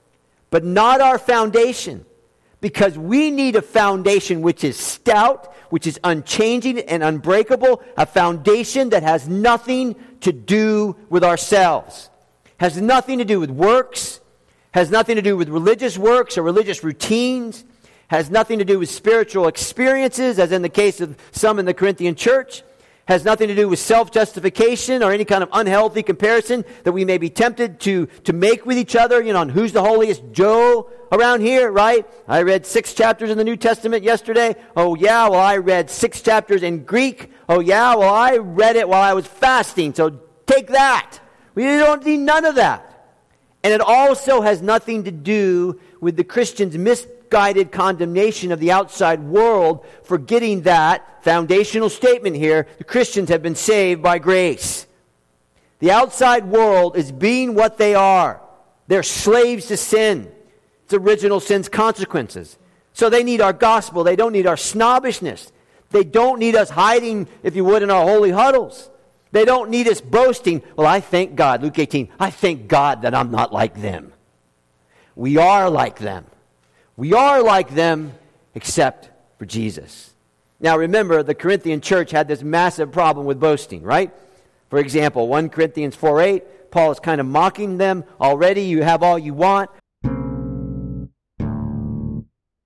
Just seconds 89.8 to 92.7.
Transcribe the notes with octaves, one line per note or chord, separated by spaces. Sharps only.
B1 C#3 A#3 C4
D#1 D2 A2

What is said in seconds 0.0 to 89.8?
But not our foundation because we need a foundation which is stout, which is unchanging and unbreakable, a foundation that has nothing to do with ourselves, has nothing to do with works, has nothing to do with religious works or religious routines, has nothing to do with spiritual experiences, as in the case of some in the Corinthian church, has nothing to do with self justification or any kind of unhealthy comparison that we may be tempted to, to make with each other, you know, on who's the holiest Joe around here, right? I read six chapters in the New Testament yesterday. Oh, yeah, well, I read six chapters in Greek. Oh, yeah, well, I read it while I was fasting, so take that. We don't need none of that. And it also has nothing to do with the Christian's misguided condemnation of the outside world, forgetting that foundational statement here the Christians have been saved by grace. The outside world is being what they are. They're slaves to sin. It's original sin's consequences. So they need our gospel. They don't need our snobbishness. They don't need us hiding, if you would, in our holy huddles. They don't need us boasting. Well, I thank God, Luke 18, I thank God that I'm not like them. We are like them. We are like them except for Jesus. Now remember, the Corinthian church had this massive problem with boasting, right? For example, 1 Corinthians 4 8, Paul is kind of mocking them. Already you have all you want.